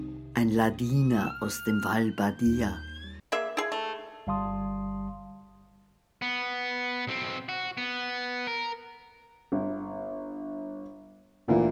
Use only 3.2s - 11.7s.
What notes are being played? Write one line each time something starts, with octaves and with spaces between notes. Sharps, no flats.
A#3 G#4 E5
E4 G#4
A3
G1 G3 F5 A5 C6 D#6
B3
B1 C4
F#4
B3
A#4
G1
D2 A#2 E3